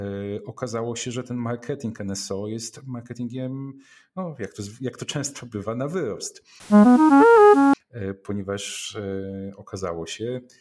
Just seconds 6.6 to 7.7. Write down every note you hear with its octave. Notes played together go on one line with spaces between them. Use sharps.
G#3
B3
D#4
C#4
A#4
G#4
C#4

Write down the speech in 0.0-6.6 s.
okazało się, że ten marketing NSO jest marketingiem, no, jak, to, jak to często bywa, na wyrost,